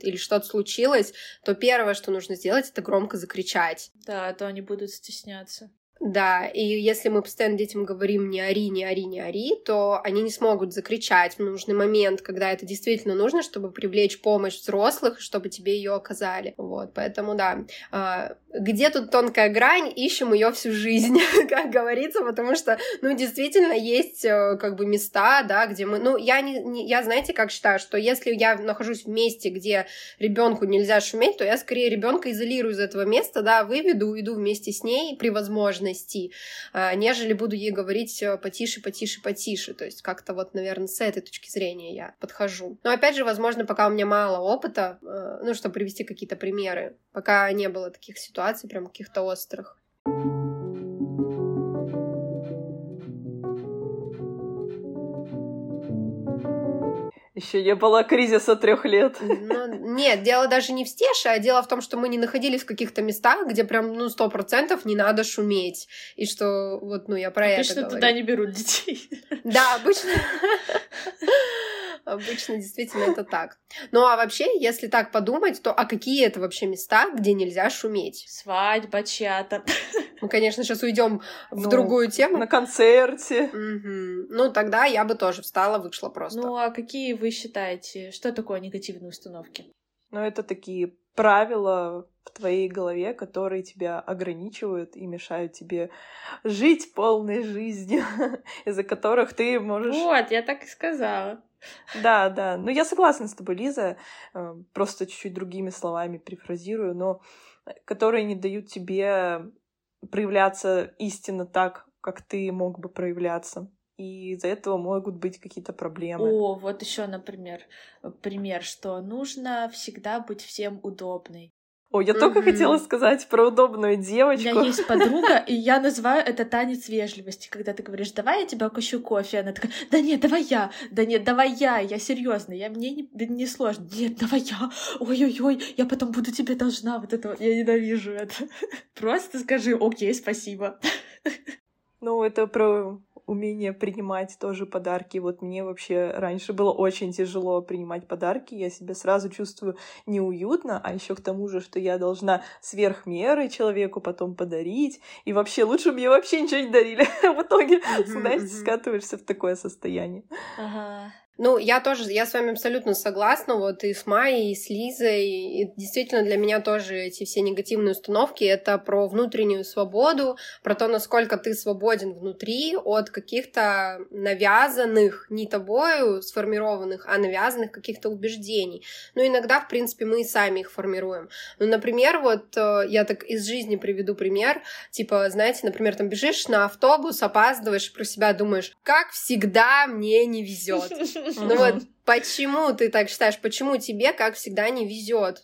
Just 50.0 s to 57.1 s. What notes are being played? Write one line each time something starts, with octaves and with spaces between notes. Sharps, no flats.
C#3 A4
C#3
C#3
F#3
F#3
C#3
C#3 G#4
F#3 F#4
C#3 F#4
E3 D4
E3 D4
E3 D4
E3
E3
E3
F#3
B2
B2
B2 F#4
F#3 G#4
B2 A4
F#3 A4
B2 F#4
F#3 F#4
F#3 G#4
F#3
C#4
F#3 D4
F#3 D4
B2 D4
F#3
E3 D4
A2
A2
B2 C#4
F#3 D4
F#3 C#4
E3 A4